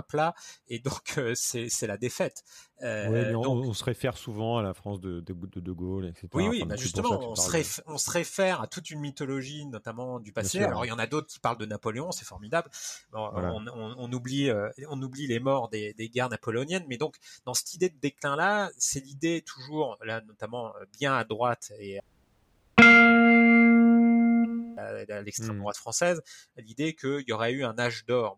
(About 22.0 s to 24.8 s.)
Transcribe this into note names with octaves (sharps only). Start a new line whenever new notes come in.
A#3 F5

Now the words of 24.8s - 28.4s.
à, à l'extrême Mm. droite française, l'idée qu'il y aurait eu un âge d'or.